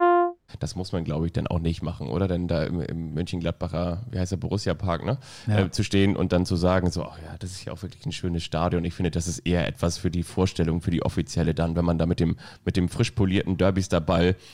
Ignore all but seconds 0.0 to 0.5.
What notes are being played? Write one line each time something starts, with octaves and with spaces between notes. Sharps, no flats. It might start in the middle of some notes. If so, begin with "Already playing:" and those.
Already playing: F4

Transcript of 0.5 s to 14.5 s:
Das muss man, glaube ich, dann auch nicht machen, oder? Denn da im, im Mönchengladbacher, wie heißt der, Borussia-Park, ne? Ja. Äh, zu stehen und dann zu sagen, so, ach ja, das ist ja auch wirklich ein schönes Stadion. Ich finde, das ist eher etwas für die Vorstellung, für die offizielle dann, wenn man da mit dem, mit dem frisch polierten Derbyster Ball